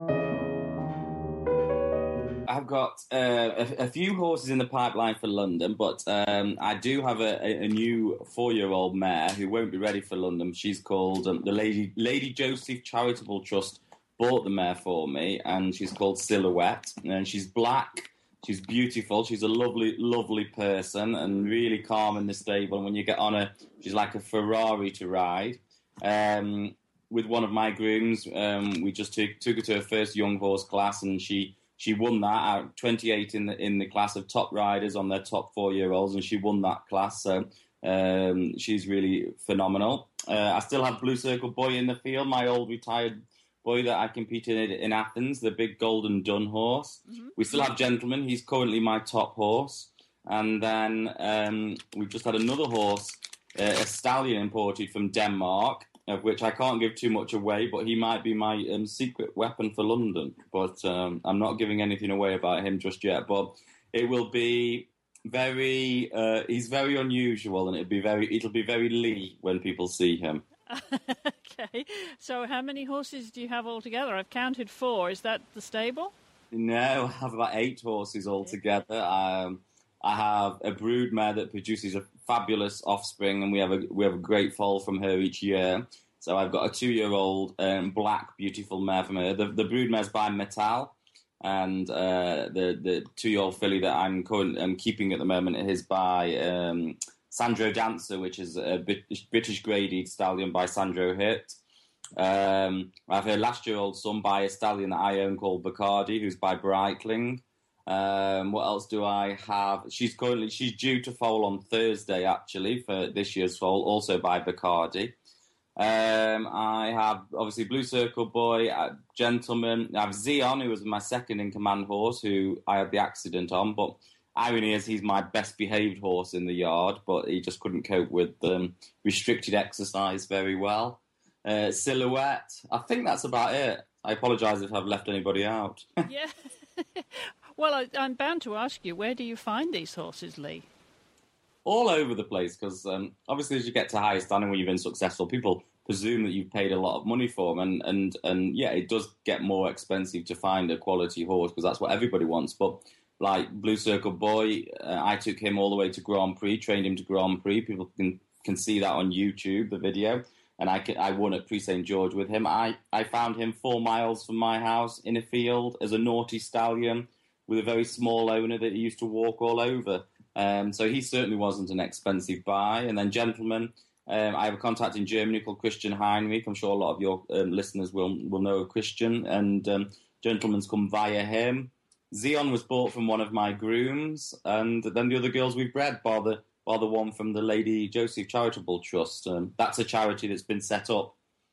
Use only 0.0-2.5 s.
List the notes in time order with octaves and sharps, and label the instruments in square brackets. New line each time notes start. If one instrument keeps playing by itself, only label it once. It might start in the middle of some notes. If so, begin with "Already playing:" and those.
Already playing: [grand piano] E3
C#3 D#5
E2
E3
D#3
D#2
D#2
D#3 B4
D#2 C#5
D#2 D#5
B2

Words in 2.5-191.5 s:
I've got uh, a, a, few horses in the pipeline for London, but um, I do have a, a new four year old mare who won't be ready for London. She's called um, the Lady Lady Joseph Charitable Trust bought the mare for me, and she's called Silhouette, and she's black She's beautiful. She's a lovely, lovely person and really calm in the stable. And when you get on her, she's like a Ferrari to ride. Um, with one of my grooms, um, we just took, took her to her first young horse class, and she she won that out 28 in the in the class of top riders on their top four year olds, and she won that class. So um, she's really phenomenal. Uh, I still have Blue Circle Boy in the field, my old retired boy that I competed in, in Athens, the big Golden Dun horse. Mm-hmm. We still have Gentleman. He's currently my top horse. And then um, we've just had another horse, uh, a stallion imported from Denmark, of which I can't give too much away, but he might be my um, secret weapon for London. But um, I'm not giving anything away about him just yet. But it will be very. Uh, he's very unusual, and it'll be very. It'll be very Lee when people see him. okay. So, how many horses do you have altogether? I've counted four. Is that the stable? No, I have about eight horses altogether. Um, I have a brood mare that produces a fabulous offspring, and we have a we have a great foal from her each year. So I've got a two year old um, black beautiful mare from her. The, the brood mare's by Metal, and uh, the the two year old filly that I'm I'm keeping at the moment is by um, Sandro Dancer, which is a British graded stallion by Sandro Hit. Um, I have her last year old son by a stallion that I own called Bacardi, who's by Breitling. Um, what else do I have? She's currently she's due to foal on Thursday actually for this year's foal, also by Bacardi. Um, I have obviously Blue Circle Boy, uh, Gentleman. I have Zion, who was my second in command horse, who I had the accident on. But irony is, he's my best behaved horse in the yard, but he just couldn't cope with um, restricted exercise very well. Uh, silhouette. I think that's about it. I apologise if I've left anybody out. yeah. Well, I, am bound to ask you, where do you find these horses, Lee? All over the place, because um, obviously, as you get to higher standing when you've been successful, people presume that you've paid a lot of money for them, and and and yeah, it does get more expensive to find a quality horse because that's what everybody wants. But like Blue Circle Boy, uh, I took him all the way to Grand Prix, trained him to Grand Prix. People can can see that on YouTube, the video. And I, I won at Prix St George with him. I, I found him four miles from my house in a field as a naughty stallion with a very small owner that he used to walk all over. Um, so he certainly wasn't an expensive buy. And then gentlemen, um, I have a contact in Germany called Christian Heinrich. I'm sure a lot of your um, listeners will will know Christian. And um, Gentleman's come via him. Zion was bought from one of my grooms, and then the other girls we've bred, bar the bar the one from the Lady Joseph Charitable Trust. Um, that's a charity that's been set up